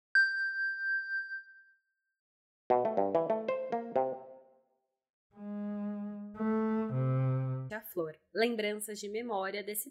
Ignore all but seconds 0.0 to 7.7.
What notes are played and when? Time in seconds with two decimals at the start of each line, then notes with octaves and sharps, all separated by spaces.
0.15 G6
2.70 B2
2.85 A3
2.97 G2
3.15 E3
3.30 A3
3.49 C5
3.72 A#3
3.96 C3
5.36 G#3
6.37 A3
6.94 C3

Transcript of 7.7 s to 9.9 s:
e a flor. Lembranças de memória desse